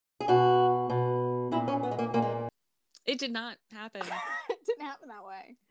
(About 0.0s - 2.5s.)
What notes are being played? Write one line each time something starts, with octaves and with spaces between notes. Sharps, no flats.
G#4
B2 F#4
B2
A#2 E4
C#4
B3
G#3
A#3
A#2 A#3
G#3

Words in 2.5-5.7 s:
It did not happen. didn't happen that way.